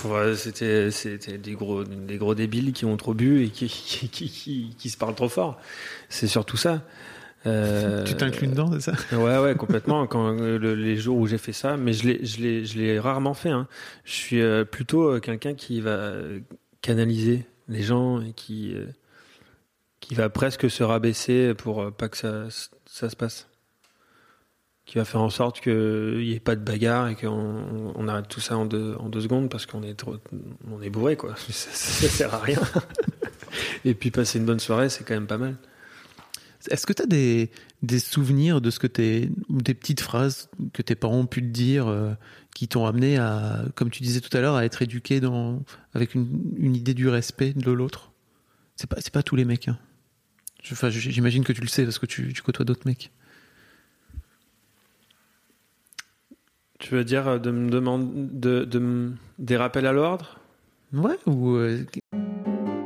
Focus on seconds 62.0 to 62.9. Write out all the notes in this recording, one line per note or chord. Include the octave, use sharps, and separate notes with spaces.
F#3 G#3
G#3 A3 C4 C#4 F#4 G4
D4 F4 G4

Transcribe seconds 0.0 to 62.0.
C'était c'était des gros des gros débiles qui ont trop bu et qui qui, qui, qui- qui se parlent trop fort. C'est surtout ça. Euh, Tu t'inclus dedans, c'est ça? Ouais, ouais, complètement. Quand euh, le- les jours où j'ai fait ça, mais je l'ai, je l'ai, je l'ai rarement fait. Hein. Je suis euh, plutôt quelqu'un qui va canaliser les gens et qui qui va presque se rabaisser pour pas que ça ça se passe. Qui va faire en sorte qu'il n'y ait pas de bagarre et qu'on on arrête tout ça en deux, en deux secondes parce qu'on est trop, on est bourré quoi. Ça, ça sert à rien. et puis passer une bonne soirée, c'est quand même pas mal. Est-ce que tu as des, des souvenirs de ce que t'es, ou des petites phrases que tes parents ont pu te dire euh, qui t'ont amené à, comme tu disais tout à l'heure, à être éduqué dans, avec une, une idée du respect de l'autre? C'est pas, c'est pas tous les mecs. Hein. Enfin, j'imagine que tu le sais parce que tu, tu côtoies d'autres mecs. Tu veux dire euh, de me demander de, de me- des rappels à l'ordre? Ouais. Ou euh,